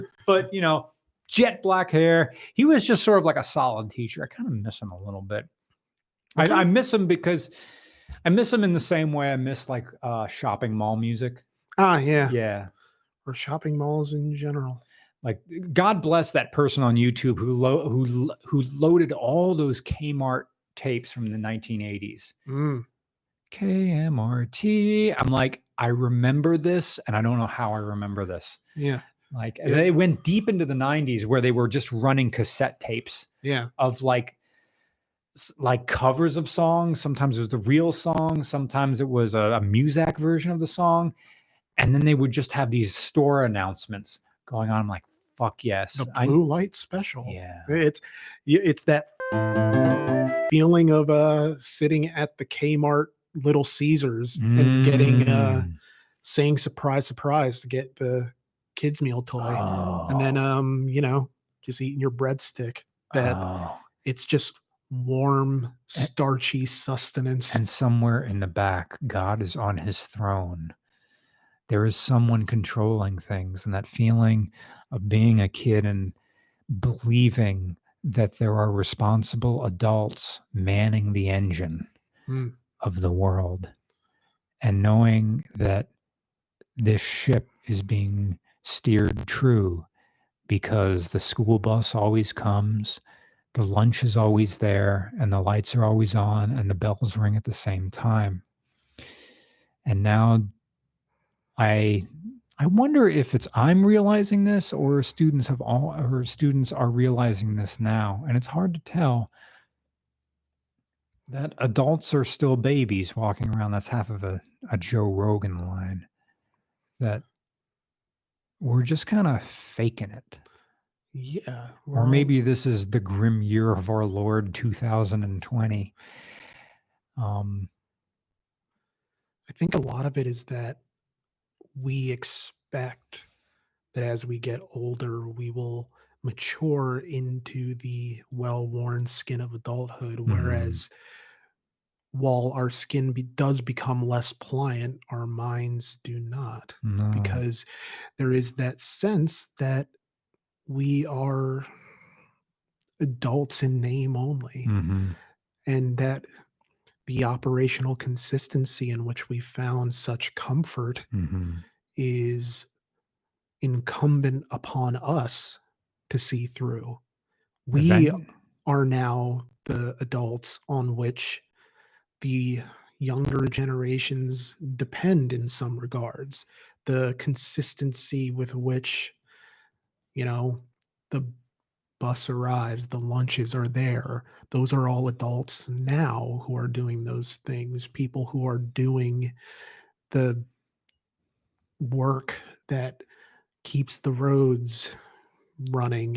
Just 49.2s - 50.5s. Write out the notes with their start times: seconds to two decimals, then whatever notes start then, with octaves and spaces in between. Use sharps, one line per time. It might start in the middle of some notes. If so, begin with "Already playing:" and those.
Already playing: C5
49.32 A2
49.55 A2
49.73 C3
49.85 E3
49.90 D3
50.07 C3
50.13 D5
50.25 E5